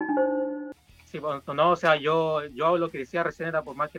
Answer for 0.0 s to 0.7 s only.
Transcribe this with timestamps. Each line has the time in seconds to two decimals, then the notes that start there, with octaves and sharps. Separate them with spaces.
0.01 D#4
0.09 D4
0.17 C5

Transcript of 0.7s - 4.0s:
Sí, bueno, no, o sea, yo, yo lo que decía recién era por más que